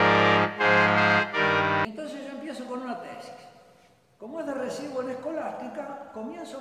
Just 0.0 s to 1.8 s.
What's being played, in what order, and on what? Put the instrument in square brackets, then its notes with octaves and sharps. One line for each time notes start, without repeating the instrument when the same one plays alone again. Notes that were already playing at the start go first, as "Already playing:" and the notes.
Already playing: [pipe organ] G#2 F3 G#3 A#4 D5
G#2 F3 G#3 G#4 C5
G#4 C5
G2 D#3 G3 A#4 D5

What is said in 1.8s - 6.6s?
entonces yo empiezo con una tesis. Como es de recibo en escolástica, comienzo